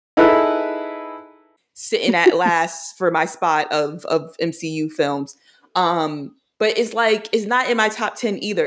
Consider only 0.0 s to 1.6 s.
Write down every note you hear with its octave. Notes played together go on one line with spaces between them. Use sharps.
D#4 E4 G#4 A4 B4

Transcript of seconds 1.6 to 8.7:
sitting at last for my spot of of MCU films. Um, but it's like it's not in my top 10 either.